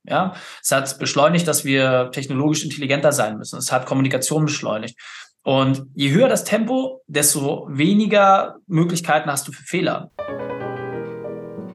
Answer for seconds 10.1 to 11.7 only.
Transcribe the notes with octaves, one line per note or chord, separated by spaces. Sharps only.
D5
B2 G#3 C#4 C#5
B4
B4
B2 G#3 C#4 G4
G4
E3 G#3 B3 A#4
E3 G#3 B3 D5
A2 F#3 B3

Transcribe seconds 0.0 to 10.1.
Ja, es hat beschleunigt, dass wir technologisch intelligenter sein müssen. Es hat Kommunikation beschleunigt. Und je höher das Tempo, desto weniger Möglichkeiten hast du für Fehler.